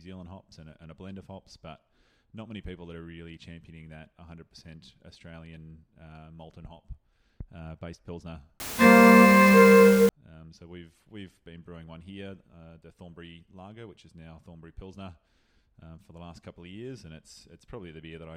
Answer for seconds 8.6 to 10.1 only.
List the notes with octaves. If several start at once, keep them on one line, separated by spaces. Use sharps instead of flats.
G3 A#3 C5
A#4